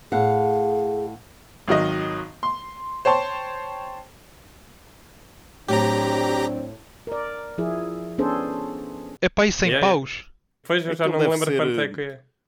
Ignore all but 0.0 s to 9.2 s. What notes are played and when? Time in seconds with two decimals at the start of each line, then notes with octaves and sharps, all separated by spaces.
0.12 A2 G#4 F5 F#5
1.68 G#1 D#3 F#3 D#5
2.43 C6
3.05 C5 C#5 G5 A5 C6
5.68 A2 F#3 C4 D4 G4 A#5
7.07 A#4 D5
7.58 F3 E4 G#4
8.18 B3 C#4 D4 G#4 A4 C5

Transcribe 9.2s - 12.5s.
É para aí 100 Yeah, paus. Pois eu já não me lembro ser, quanto é que é.